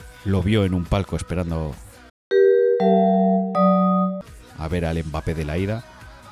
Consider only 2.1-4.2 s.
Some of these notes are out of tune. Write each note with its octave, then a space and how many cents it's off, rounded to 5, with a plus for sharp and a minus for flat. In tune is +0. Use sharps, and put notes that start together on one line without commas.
G4 +0 A#4 +45
F#3 +45 A#4 -15 F5 -45
F#3 +0 D5 +0 D#6 +0